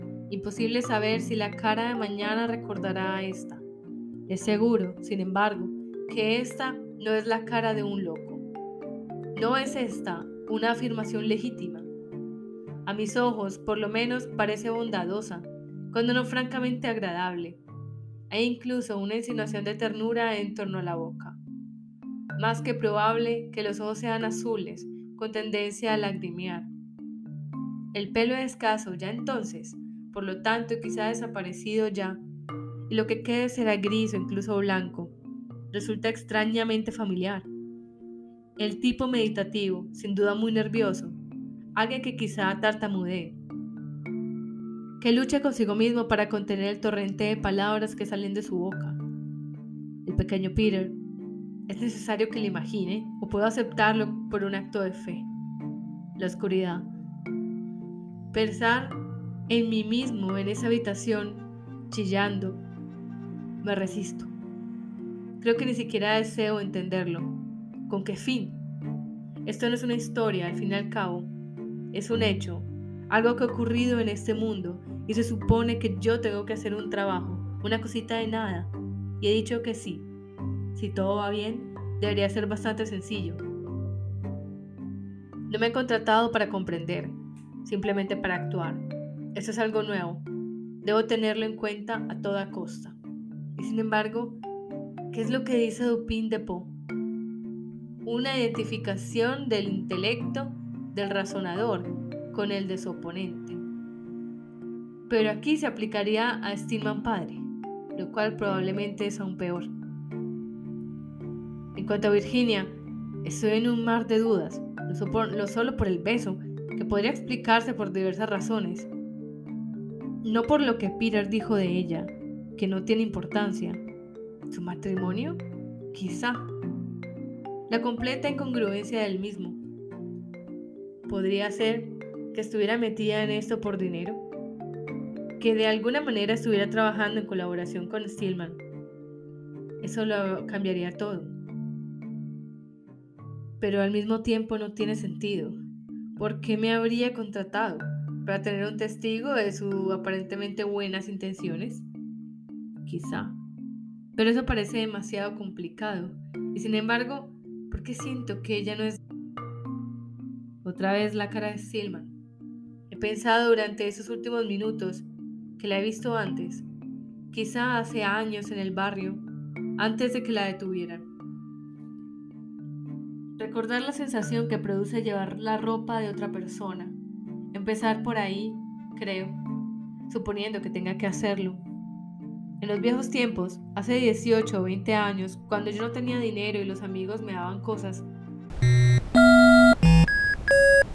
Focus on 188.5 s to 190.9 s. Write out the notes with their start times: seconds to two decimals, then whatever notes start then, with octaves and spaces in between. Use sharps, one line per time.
188.62 B2
189.15 B3 E5 F6
189.83 A1 E3
190.08 G#6
190.48 C#5 G#6